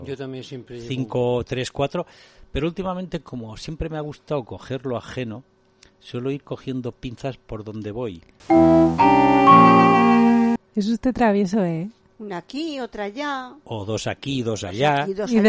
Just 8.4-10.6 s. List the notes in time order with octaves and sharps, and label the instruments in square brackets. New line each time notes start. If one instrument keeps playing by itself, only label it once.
[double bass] E2 [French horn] E4 [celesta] G5
[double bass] C2 D4 [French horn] C#4 [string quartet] G4 [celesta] A#5
[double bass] A#2 F3 [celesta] C#6
[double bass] A#3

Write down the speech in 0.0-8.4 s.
Yo también siempre llevo- Cinco, tres, cuatro. Pero últimamente, como siempre me ha gustado coger lo ajeno, suelo ir cogiendo pinzas por donde voy.